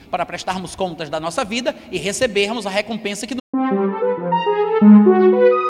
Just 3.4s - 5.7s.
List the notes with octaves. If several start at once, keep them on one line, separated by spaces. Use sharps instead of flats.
C4
G3
A4
B4
F3
A#5
G#4
A4
G#3
F#4
B4
D#6